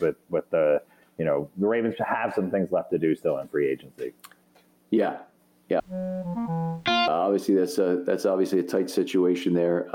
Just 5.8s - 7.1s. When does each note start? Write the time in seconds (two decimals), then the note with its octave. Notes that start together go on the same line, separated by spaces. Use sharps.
5.87 F#3
6.24 F3
6.35 A#3
6.48 E3
6.87 A#3 F4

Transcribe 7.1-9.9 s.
Obviously, that's a, that's obviously a tight situation there.